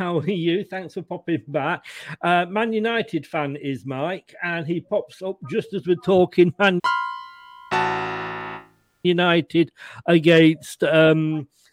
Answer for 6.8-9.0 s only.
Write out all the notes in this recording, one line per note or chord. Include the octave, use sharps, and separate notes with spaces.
B5 C6 F6
A1 F#4 A5